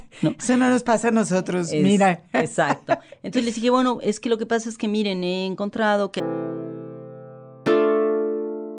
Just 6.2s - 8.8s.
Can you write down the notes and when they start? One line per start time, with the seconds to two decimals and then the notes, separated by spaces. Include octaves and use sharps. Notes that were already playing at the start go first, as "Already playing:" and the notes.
Already playing: C3 E3 A3
7.66 A3 D4 F4 A4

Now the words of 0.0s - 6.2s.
¿No? Eso no nos pasa a nosotros, Es- mira. Exacto. Entonces les dije, bueno, es que lo que pasa es que miren, he encontrado que